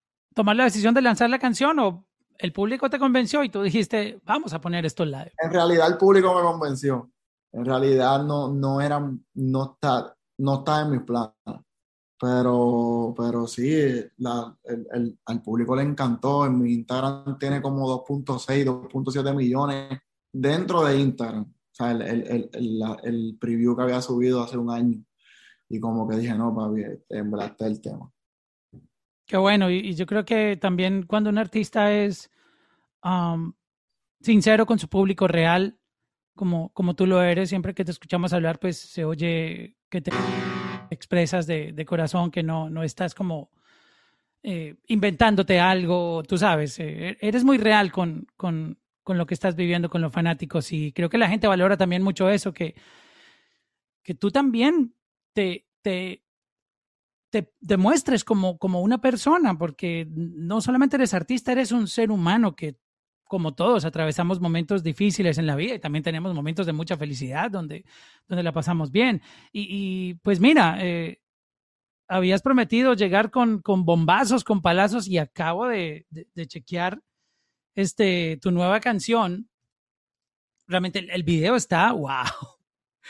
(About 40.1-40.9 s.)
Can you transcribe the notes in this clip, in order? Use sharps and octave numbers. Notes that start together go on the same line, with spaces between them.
G#2 B2 F#3 G3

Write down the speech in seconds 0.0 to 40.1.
tomar la decisión de lanzar la canción o el público te convenció y tú dijiste, vamos a poner esto live? En realidad el público me convenció. En realidad no, no era, no está, no está en mis planes. Pero, pero sí, la, el, al público le encantó. En mi Instagram tiene como 2.6, 2.7 millones dentro de Instagram. O sea, el, el, el, preview que había subido hace un año. Y como que dije, no, papi, en verdad está el tema. Qué bueno, y, yo creo que también cuando un artista es sincero con su público real, como, como tú lo eres, siempre que te escuchamos hablar, pues se oye que te